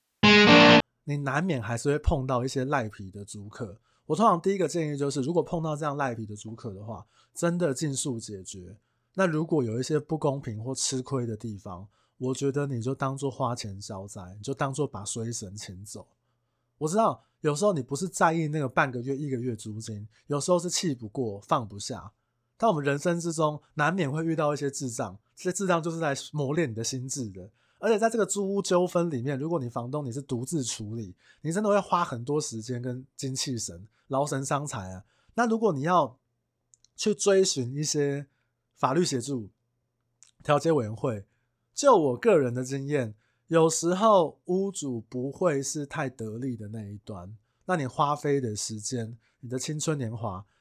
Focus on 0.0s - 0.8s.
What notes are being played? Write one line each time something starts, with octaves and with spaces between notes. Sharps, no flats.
G#3
A#3 D4